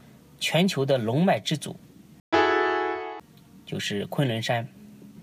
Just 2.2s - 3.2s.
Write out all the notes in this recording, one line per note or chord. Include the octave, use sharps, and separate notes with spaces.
E4 F#4 G#4 A4